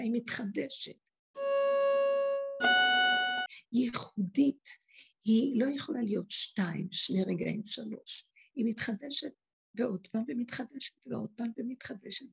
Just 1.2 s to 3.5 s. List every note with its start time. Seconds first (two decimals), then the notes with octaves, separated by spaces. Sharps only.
1.39 C#5
2.62 F#5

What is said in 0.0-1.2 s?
היא מתחדשת.